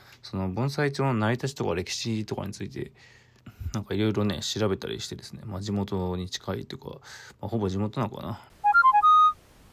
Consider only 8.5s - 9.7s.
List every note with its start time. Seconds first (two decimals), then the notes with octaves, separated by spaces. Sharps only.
8.64 G#5
8.74 F6
8.83 C6
8.93 G#5
9.02 D#6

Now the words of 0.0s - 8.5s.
その盆栽帳の成り立ちとか歴史とかについて、なんかいろいろね、調べたりしてですね、まあ地元に近いというか、まあ、ほぼ地元なのかな。